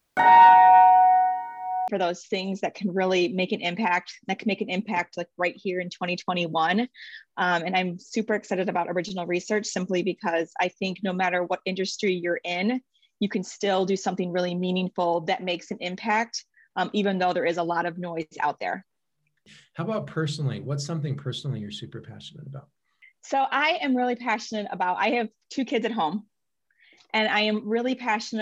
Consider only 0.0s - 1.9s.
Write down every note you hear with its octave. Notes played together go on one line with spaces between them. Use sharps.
F#5 A#5